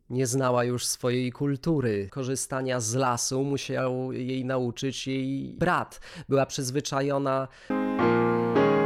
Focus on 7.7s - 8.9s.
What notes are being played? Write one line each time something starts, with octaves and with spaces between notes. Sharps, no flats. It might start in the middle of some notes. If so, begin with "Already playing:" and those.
Already playing: G#3 C4 D#4
A#2 F3 A#3
D#3 G#3 C#4 G#4